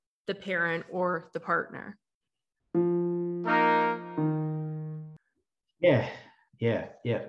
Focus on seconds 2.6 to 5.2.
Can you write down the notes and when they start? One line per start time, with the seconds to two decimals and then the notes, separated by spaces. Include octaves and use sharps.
2.74 F3
3.46 A#3 D#4 A#4
4.17 D#3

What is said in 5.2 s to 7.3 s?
Yeah, yeah, yeah.